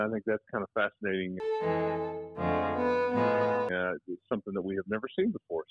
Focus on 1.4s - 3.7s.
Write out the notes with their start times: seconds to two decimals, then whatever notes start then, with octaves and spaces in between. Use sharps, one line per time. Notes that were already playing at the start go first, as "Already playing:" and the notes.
Already playing: A4
1.60 F2 E3 G#3
2.37 F2 D3 F3 G#3 A3
2.76 B3
3.14 A2 F3 G#3 B3